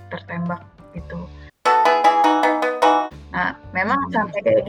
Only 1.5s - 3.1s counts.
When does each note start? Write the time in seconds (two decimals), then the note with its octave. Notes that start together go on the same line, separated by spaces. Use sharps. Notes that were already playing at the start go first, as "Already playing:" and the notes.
1.65 B3 F#4 A4
1.85 B3 E4 G#4
2.04 E3 E4 G#4
2.24 E3 D#4 F#4
2.43 B3 D#4
2.62 B3
2.82 E3 D#4 F#4